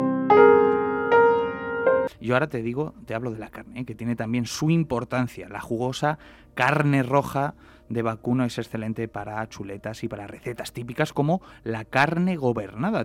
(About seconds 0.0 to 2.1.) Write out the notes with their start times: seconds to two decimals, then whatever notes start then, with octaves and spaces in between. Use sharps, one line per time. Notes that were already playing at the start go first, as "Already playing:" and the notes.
Already playing: C3 E3 G3 C4
0.30 G#4
0.37 A#4
1.12 A#4
1.86 C5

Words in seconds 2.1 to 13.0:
Yo ahora te digo, te hablo de la carne, que tiene también su importancia. La jugosa carne roja de vacuno es excelente para chuletas y para recetas típicas como la carne gobernada.